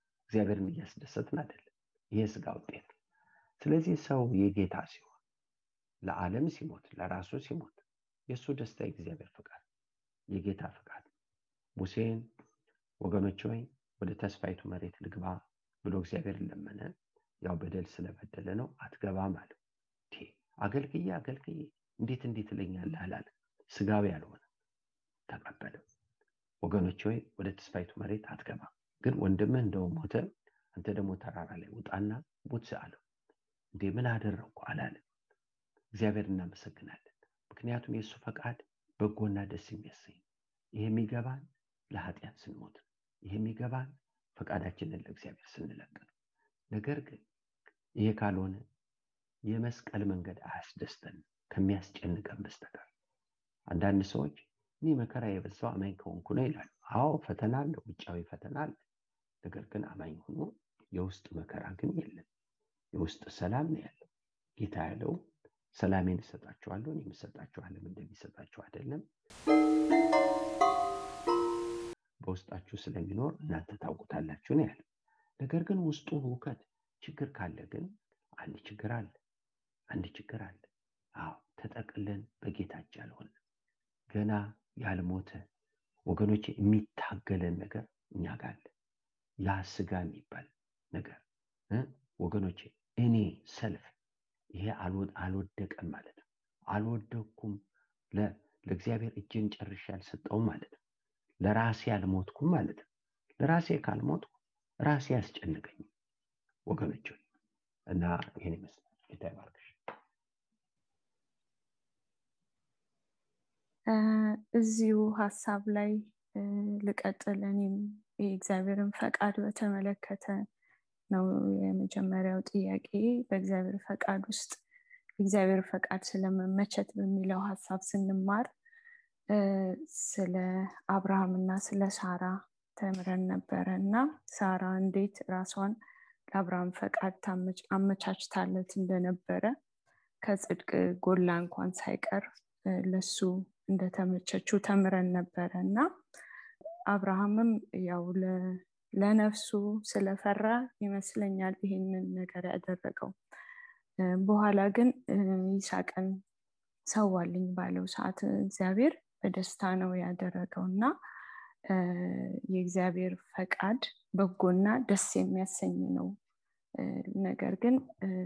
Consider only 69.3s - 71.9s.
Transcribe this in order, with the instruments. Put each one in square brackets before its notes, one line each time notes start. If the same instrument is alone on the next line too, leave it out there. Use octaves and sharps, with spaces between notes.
[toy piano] D#4 A4 A#4 D5 F#5
D4 E4 E5 F#5
C#5 D#5 F#5 A#5 C6 D6
G4 F5 F#5 C6 C#6 D#6
F4 A#4 A#5 C6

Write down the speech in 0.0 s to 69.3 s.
እግዚአብሔርን እያስደሰትን አይደለም ይሄ ስጋ ውጤት። ስለዚህ ሰው የጌታ ሲሆን ለዓለም ሲሞት ለራሱ ሲሞት የእሱ ደስታ የእግዚአብሔር ፍቃድ የጌታ ፍቃድ። ሙሴን ወገኖች ወይ ወደ ተስፋይቱ መሬት ልግባ ብሎ እግዚአብሔር ለመነ። ያው በደል ስለበደለ ነው አትገባም አለ አገልግዬ አገልግዬ እንዴት እንዴት እለኛለህ አላለ። ስጋዊ ያልሆነ ተቀበለ ወገኖች ወይ ወደ ተስፋይቱ መሬት አትገባ ግን ወንድምህ እንደው ሞተ አንተ ደግሞ ተራራ ላይ ውጣና ቡት አለው እንዴ ምን አደረግኩ አላለ። እግዚአብሔር እናመሰግናለን። ምክንያቱም የእሱ ፈቃድ በጎና ደስ የሚያሰኝ ይሄ የሚገባን ለኃጢአት ስንሞት ይሄ የሚገባን ፈቃዳችንን ለእግዚአብሔር ስንለቅ ነው። ነገር ግን ይሄ ካልሆነ የመስቀል መንገድ አያስደስተን ከሚያስጨንቀን በስተቀር። አንዳንድ ሰዎች እኔ መከራ የበዛው አማኝ ከሆንኩ ነው ይላሉ። አዎ ፈተና አለ ውጫዊ ፈተና አለ። ነገር ግን አማኝ ሆኖ የውስጥ መከራ ግን የለም። የውስጥ ሰላም ነው ያለው። ጌታ ያለው ሰላሜን እሰጣችኋለሁ የምሰጣችሁ አለም እንደሚሰጣችሁ አይደለም።